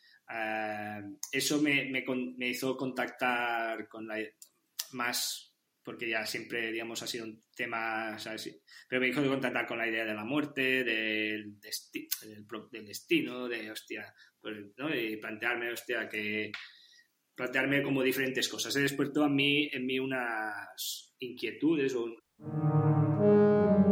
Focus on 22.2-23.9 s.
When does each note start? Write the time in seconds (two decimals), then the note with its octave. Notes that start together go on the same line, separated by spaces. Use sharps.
22.41 A2 D3 D#3
23.16 G#3
23.56 F#2 G3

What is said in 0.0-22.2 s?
ah, eso me, me, hizo contactar con la más, porque ya siempre, digamos, ha sido un tema, pero me hizo contactar con la idea de la muerte, del, del, destino, de, hostia, pues, ¿no? y plantearme, hostia, que plantearme como diferentes cosas. He despertó a mí, en mí unas inquietudes